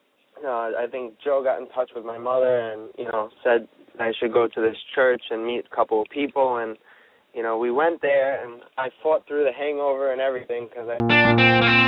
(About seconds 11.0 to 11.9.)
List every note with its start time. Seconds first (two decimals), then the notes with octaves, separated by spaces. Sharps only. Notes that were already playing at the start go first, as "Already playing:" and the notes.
Already playing: A#2
11.10 D4
11.25 A#2
11.38 C4
11.61 A#3
11.67 C4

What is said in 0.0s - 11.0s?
uh, I think Joe got in touch with my mother and you know said I should go to this church and meet a couple of people and you know we went there and I fought through the hangover and everything because I